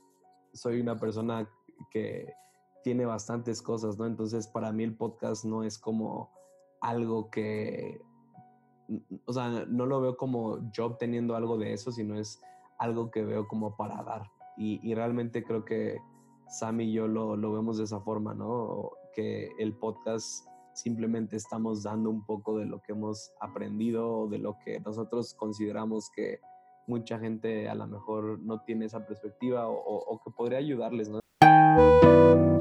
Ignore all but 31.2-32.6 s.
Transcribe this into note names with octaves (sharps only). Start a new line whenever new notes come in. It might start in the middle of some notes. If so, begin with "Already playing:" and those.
D#3 G5 G#5 G6
D#2 B4
F#2 D#3 B3 E4 D5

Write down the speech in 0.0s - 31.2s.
soy una persona que tiene bastantes cosas, ¿no? Entonces, para mí el podcast no es como algo que, o sea, no lo veo como yo obteniendo algo de eso, sino es algo que veo como para dar, y, realmente creo que Sam y yo lo, lo, vemos de esa forma, ¿no? Que el podcast simplemente estamos dando un poco de lo que hemos aprendido de lo que nosotros consideramos que mucha gente a lo mejor no tiene esa perspectiva o, que podría ayudarles, ¿no?